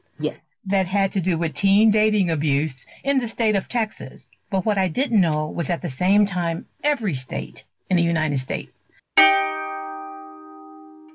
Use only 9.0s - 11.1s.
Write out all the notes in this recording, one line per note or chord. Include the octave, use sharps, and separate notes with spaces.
D#4 G4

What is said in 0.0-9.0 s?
Yes. That had to do with teen dating abuse in the state of Texas. But what I didn't know was at the same time, every state in the United States